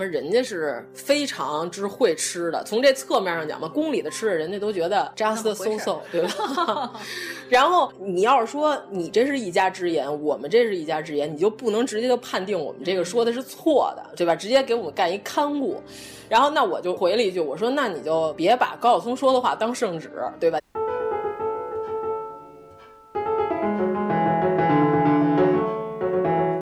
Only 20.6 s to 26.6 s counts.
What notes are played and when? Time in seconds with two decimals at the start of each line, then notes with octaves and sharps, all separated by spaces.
20.75 A4
20.88 B4
21.00 A4
21.11 G#4
21.24 G#4
21.40 A4
21.55 B4
21.71 A4
21.87 A4
22.03 A4
23.15 G#4
23.26 A4
23.38 G#4
23.50 E4
23.62 G#3
23.79 F#3
23.95 G#3
24.10 E3
24.26 E3
24.42 F#3
24.58 E3
24.69 D3
24.82 D3
24.93 E3
25.05 D3
25.21 E3
25.38 F#3
25.53 A3
26.01 F#3
26.13 F#3
26.25 E3
26.37 F#3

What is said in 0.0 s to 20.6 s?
人家是非常之会吃的。从这侧面上讲嘛，宫里的吃的，人家都觉得 just so so，对吧？然后你要是说你这是一家之言，我们这是一家之言，你就不能直接就判定我们这个说的是错的，对吧？直接给我们干一看顾。然后那我就回了一句，我说那你就别把高晓松说的话当圣旨，对吧？